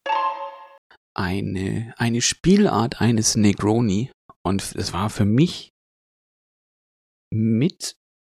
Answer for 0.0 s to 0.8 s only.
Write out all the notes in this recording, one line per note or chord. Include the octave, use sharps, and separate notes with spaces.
C#5 A5 A#5 C6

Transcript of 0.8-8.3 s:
eine, eine Spielart eines Negroni. Und es war für mich mit